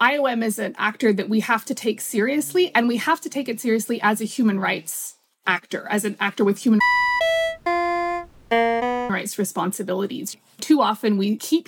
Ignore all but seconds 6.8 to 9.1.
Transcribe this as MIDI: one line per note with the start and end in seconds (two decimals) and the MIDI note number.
6.81 7.17 83
7.21 7.50 76
7.66 8.19 65
8.52 8.77 58
8.82 9.07 59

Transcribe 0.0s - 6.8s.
IOM is an actor that we have to take seriously, and we have to take it seriously as a human rights actor, as an actor with human